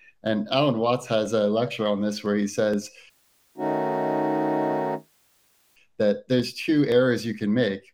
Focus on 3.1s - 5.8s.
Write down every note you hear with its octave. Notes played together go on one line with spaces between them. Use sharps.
D#3 A3 C#4 D#4 F#4